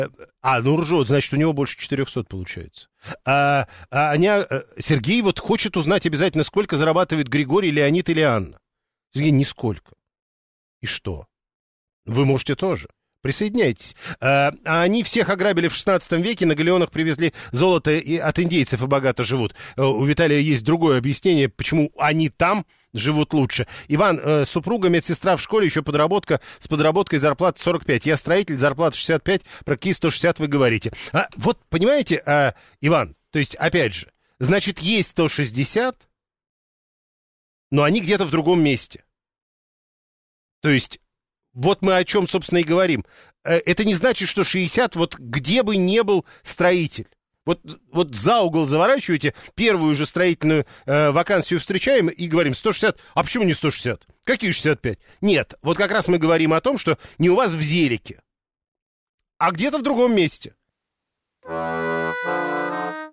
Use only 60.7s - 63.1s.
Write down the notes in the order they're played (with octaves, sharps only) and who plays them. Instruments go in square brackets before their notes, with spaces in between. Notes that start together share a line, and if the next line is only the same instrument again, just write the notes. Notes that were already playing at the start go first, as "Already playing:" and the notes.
[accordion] E2 [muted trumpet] B4
[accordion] D3 F3
[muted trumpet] D#4